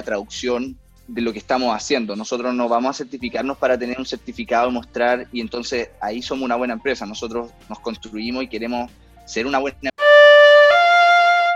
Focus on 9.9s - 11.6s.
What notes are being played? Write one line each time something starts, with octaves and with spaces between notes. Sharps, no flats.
D5
F5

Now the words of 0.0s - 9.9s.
traducción de lo que estamos haciendo. Nosotros no vamos a certificarnos para tener un certificado, mostrar y entonces ahí somos una buena empresa. Nosotros nos construimos y queremos ser una buena